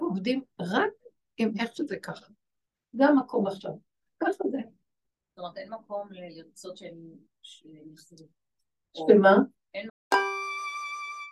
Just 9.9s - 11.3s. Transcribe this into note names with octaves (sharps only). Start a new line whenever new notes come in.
G4 B5 D6